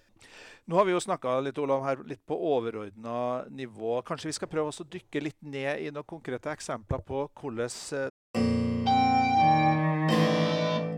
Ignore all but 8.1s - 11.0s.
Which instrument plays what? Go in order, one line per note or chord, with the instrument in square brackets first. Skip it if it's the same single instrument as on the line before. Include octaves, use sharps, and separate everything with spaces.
[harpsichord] F2 A#2
[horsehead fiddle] C4 F#5 [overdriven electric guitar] G5
[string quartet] D#3 [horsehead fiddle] D#4 D5
[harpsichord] A1 E3 C6 [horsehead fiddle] A3 D5 [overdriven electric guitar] A#3 D#5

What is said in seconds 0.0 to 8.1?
Nå har vi jo snakka litt, Olav, her, litt på overordna nivå. Kanskje vi skal prøve å dykke litt ned i noen konkrete eksempler på hvordan eh,